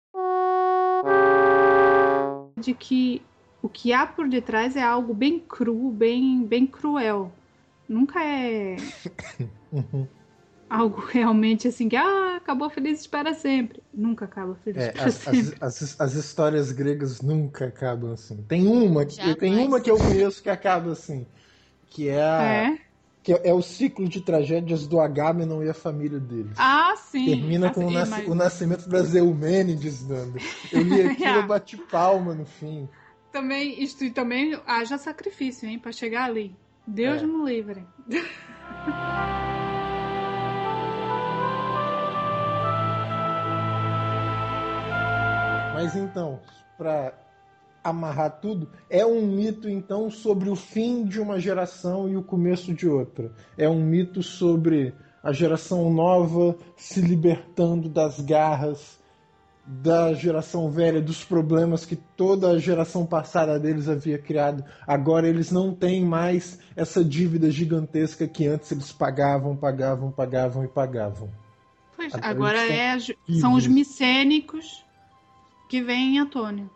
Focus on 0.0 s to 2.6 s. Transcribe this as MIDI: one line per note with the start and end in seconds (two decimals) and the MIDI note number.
0.16 1.02 66
1.04 2.51 49
1.04 2.33 67